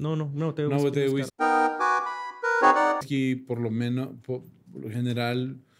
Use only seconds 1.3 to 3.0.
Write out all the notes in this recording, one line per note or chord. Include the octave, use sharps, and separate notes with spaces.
B3 D#4 A#4 G5
F#4 B4 G#5 D6
B5
A#4 B4
C4 D#4 F#4 G#4 B4 C#5
D#4 D5 F#5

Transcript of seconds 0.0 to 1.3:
No, no, una botella de Una whisky. botella de no es caro.